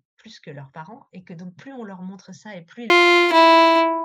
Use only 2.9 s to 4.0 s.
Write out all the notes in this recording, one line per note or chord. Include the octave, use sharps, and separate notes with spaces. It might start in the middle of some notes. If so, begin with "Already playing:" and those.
Already playing: F4
E4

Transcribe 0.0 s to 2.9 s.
plus que leurs parents, et que donc plus on leur montre ça et plus ils